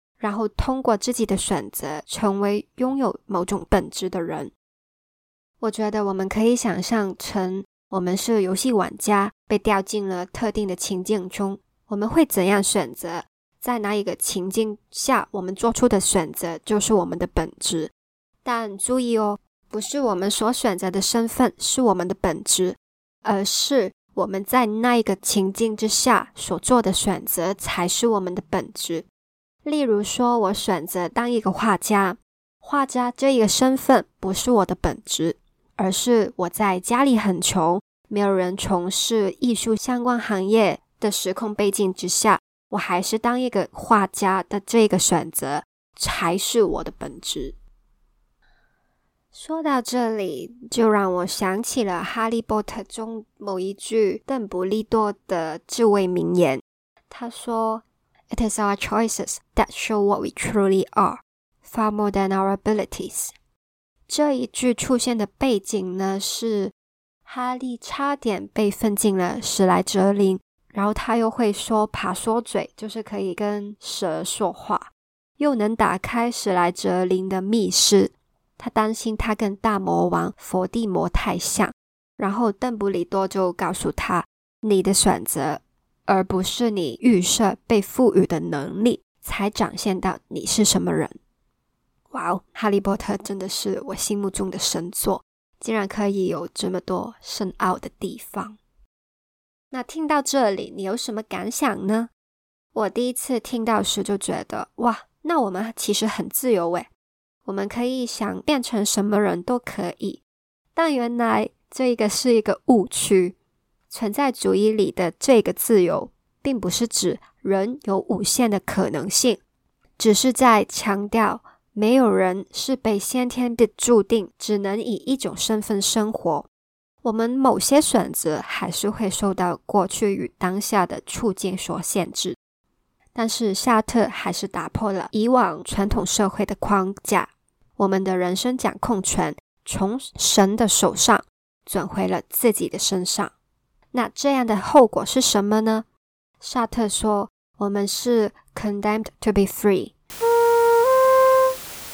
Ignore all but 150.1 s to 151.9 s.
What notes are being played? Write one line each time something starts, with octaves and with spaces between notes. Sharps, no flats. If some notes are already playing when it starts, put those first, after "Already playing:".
A#4
C5